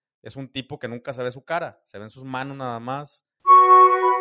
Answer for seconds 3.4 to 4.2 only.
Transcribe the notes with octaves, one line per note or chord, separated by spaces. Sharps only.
F#4 B4 C#6
C#6
C#6
B5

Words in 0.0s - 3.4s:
es un tipo que nunca se ve su cara, se ven sus manos nada más.